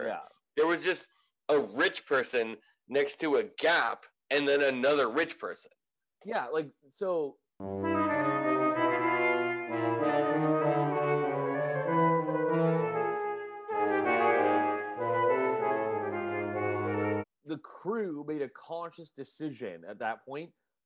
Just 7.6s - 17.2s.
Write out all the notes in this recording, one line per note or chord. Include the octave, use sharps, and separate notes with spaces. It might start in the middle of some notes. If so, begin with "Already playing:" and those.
Already playing: G2
E4
D#4
C#3 D4
D#4
C3 D#4
D#4
B2 E4
F4
E4
F4
A#2 E4
D3 D#4
D4
D#4
D#3 D4
D#4
D#4
D3 E4
G4
D3 F#4
F#4
C#3 G4
B4
C#5
D3 D5
C#5
C5
E3 B4
D#3
C5
B4
E3 A#4
A4
A#2 A4
G#4
A4
G#2 G#4
G4
A#2 F#4
G#4
G#2 G4
G#4
A#2 B4
B4
C3 A4
A2 G#4
A4
G#2 G#4
G4
F4
G#2
G#2 F#4
A#4
A4
A#4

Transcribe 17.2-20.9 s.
the crew made a conscious decision at that point